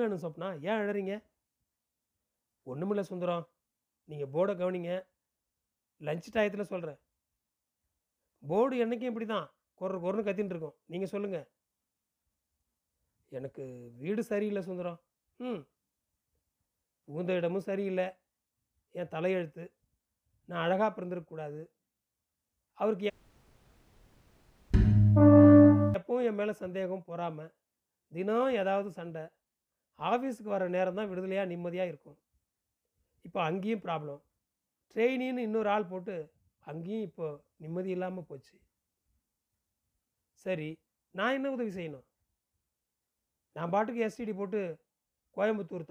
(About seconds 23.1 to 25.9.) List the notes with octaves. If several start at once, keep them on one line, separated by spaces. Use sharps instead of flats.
G#2
D4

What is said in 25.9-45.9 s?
எப்பவும் என் மேலே சந்தேகம் பொறாமல் தினம் ஏதாவது சண்டை. ஆஃபீஸுக்கு வர நேரம் தான் விடுதலையாக நிம்மதியாக இருக்கும். இப்போ அங்கேயும் ப்ராப்ளம் ட்ரெயினின்னு இன்னொரு ஆள் போட்டு அங்கேயும் இப்போ நிம்மதி இல்லாமல் போச்சு. சரி நான் என்ன உதவி செய்யணும்? நான் பாட்டுக்கு எஸ்டிடி போட்டு கோயம்புத்தூர்